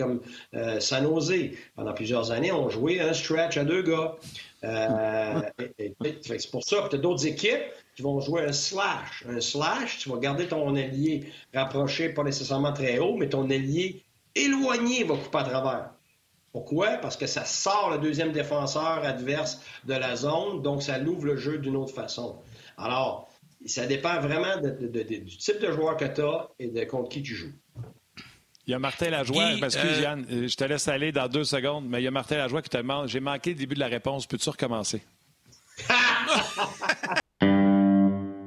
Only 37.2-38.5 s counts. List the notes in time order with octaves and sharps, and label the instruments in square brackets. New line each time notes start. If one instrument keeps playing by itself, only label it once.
[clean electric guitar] G2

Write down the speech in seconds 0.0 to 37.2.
comme euh, San. Pendant plusieurs années, on jouait un stretch à deux gars. Euh, c'est pour ça que tu as d'autres équipes qui vont jouer un slash. Un slash, tu vas garder ton allié rapproché, pas nécessairement très haut, mais ton allié éloigné va couper à travers. Pourquoi? Parce que ça sort le deuxième défenseur adverse de la zone, donc ça l'ouvre le jeu d'une autre façon. Alors, ça dépend vraiment du type de joueur que tu as et de contre qui tu joues. Il y a Martin Lajoie, excuse euh, Yann, euh, je te laisse aller dans deux secondes, mais il y a Martin Lajoie qui te demande, j'ai manqué le début de la réponse, peux-tu recommencer?